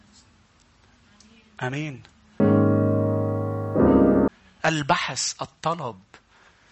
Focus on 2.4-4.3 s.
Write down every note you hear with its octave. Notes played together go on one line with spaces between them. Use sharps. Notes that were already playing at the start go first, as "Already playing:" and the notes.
Already playing: G#2 D#3 G#3 A#3 C#4
C#2 C#3 G3 A#3 C4 D#4
C#4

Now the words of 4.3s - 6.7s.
البحث الطلب.